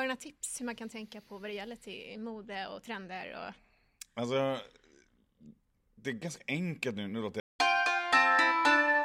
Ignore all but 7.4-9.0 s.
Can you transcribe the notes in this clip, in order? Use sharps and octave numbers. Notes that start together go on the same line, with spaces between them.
F4 G5
F4
C4 A5
E4
D4 A5